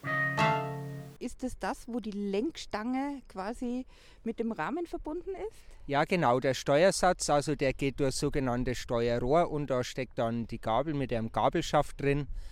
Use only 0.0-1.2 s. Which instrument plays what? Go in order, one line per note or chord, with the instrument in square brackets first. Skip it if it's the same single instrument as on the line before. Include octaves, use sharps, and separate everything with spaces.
[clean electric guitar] C#3 F3 D#5
[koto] A3 E5 F5